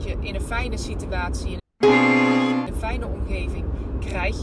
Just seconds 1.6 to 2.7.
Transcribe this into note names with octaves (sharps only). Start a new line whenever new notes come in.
B2 C4 D4 F4 G#4